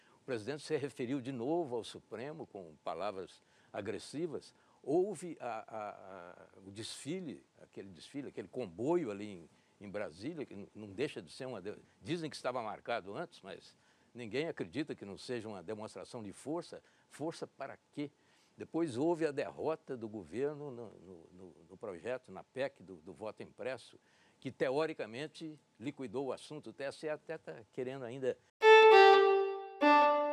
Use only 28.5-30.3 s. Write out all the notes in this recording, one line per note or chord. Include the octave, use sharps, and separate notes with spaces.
A4
G4
D4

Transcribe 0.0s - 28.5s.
O presidente se referiu de novo ao Supremo com palavras agressivas. Houve a, a, a, o desfile, aquele desfile, aquele comboio ali em, em Brasília, que não deixa de ser uma. Dizem que estava marcado antes, mas ninguém acredita que não seja uma demonstração de força. Força para quê? Depois houve a derrota do governo no, no, no projeto, na PEC do, do, voto impresso, que teoricamente liquidou o assunto. O TSE até está querendo ainda